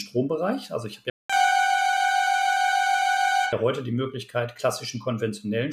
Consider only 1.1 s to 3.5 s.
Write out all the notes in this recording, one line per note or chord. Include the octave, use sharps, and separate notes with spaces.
F#5 G5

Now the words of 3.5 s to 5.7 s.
ja heute die Möglichkeit, klassischen konventionellen